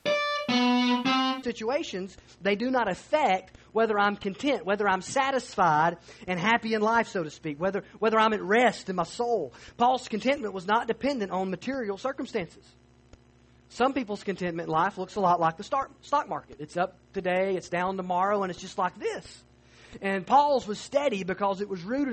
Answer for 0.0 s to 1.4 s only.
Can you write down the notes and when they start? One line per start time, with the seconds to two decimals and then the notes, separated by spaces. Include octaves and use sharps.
0.06 D5
0.49 B3
1.06 C4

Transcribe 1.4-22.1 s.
situations, they do not affect whether I'm content, whether I'm satisfied and happy in life, so to speak, whether, whether I'm at rest in my soul. Paul's contentment was not dependent on material circumstances. Some people's contentment in life looks a lot like the stock market. It's up today, it's down tomorrow, and it's just like this. And Paul's was steady because it was rooted